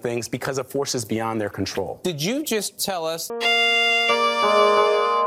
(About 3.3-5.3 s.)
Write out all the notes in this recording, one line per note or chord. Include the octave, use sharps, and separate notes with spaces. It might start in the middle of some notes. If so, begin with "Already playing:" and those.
Already playing: A#3
F5
A#3 D5
G#3
G#3